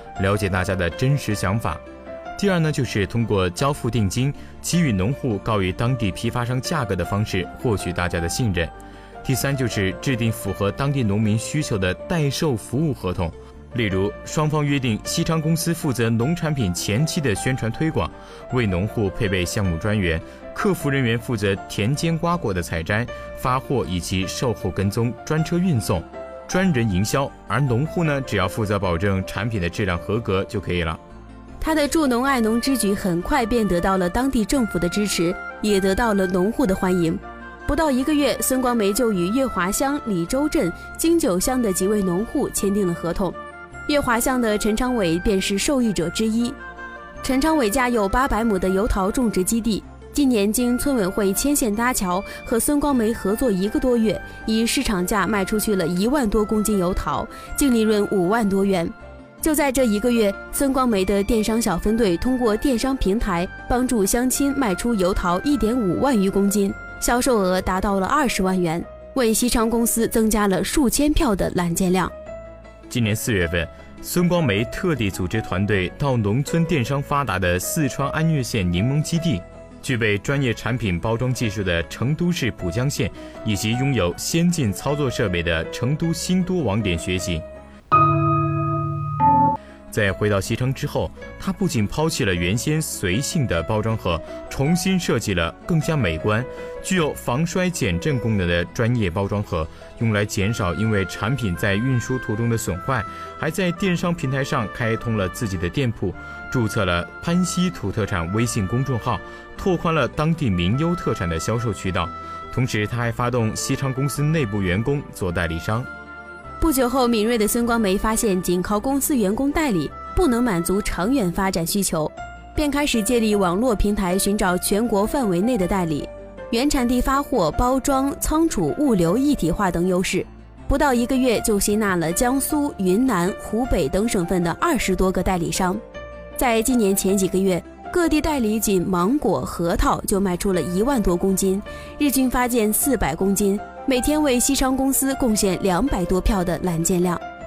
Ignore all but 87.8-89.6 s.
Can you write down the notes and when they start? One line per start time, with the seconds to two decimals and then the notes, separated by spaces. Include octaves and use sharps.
87.92 F#2 A2 D3 E4 D#6
89.20 E2 B2 C#4 A5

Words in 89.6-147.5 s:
在回到西昌之后，他不仅抛弃了原先随性的包装盒，重新设计了更加美观、具有防摔减震功能的专业包装盒，用来减少因为产品在运输途中的损坏。还在电商平台上开通了自己的店铺，注册了潘西土特产微信公众号，拓宽了当地名优特产的销售渠道。同时，他还发动西昌公司内部员工做代理商。不久后，敏锐的孙光梅发现，仅靠公司员工代理不能满足长远发展需求，便开始借力网络平台寻找全国范围内的代理，原产地发货、包装、仓储、物流一体化等优势。不到一个月，就吸纳了江苏、云南、湖北等省份的二十多个代理商。在今年前几个月，各地代理仅芒果、核桃就卖出了一万多公斤，日均发件四百公斤，每天为西昌公司贡献两百多票的揽件量。